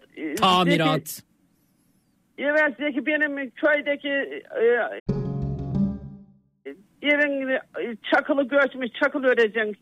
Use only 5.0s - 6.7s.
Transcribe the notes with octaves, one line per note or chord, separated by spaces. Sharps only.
C#3 F#3 G#3
C#3
C#2
C#3
C#3 G3